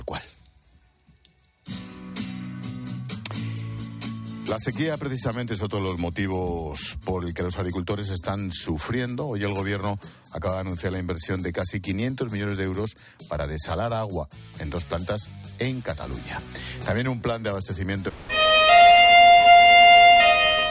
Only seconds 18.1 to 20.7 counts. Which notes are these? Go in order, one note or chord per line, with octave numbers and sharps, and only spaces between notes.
D#5
F5
F5
D#5